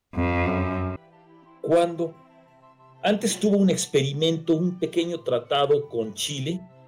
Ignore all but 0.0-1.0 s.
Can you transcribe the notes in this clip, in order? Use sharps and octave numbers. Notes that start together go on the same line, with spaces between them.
F2
F#2